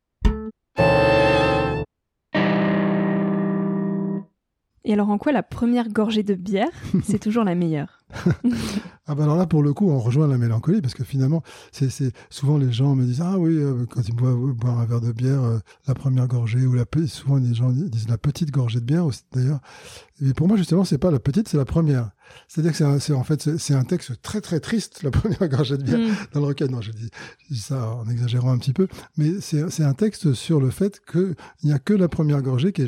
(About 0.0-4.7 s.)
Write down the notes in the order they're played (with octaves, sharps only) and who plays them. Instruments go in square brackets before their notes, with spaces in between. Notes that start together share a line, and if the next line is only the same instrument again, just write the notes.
[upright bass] A3
[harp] E1 D2 E7 [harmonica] D#3 C4 [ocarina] C#5 [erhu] A5
[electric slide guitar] E3 G3 D#4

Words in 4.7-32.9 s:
Et alors en quoi la première gorgée de bière, c'est toujours la meilleure? Ah bah alors là pour le coup on rejoint la mélancolie parce que finalement c'est souvent les gens me disent ah oui euh, quand ils boivent boire un verre de bière euh, la première gorgée ou la souvent les gens disent la petite gorgée de bière aussi d'ailleurs. Et pour moi justement c'est pas la petite c'est la première c'est-à-dire que c'est en fait c'est un texte très très triste la première gorgée de bière mm. dans le recueil non je dis, je dis, ça en exagérant un petit peu mais c'est un texte sur le fait qu'il n'y a que la première gorgée qui est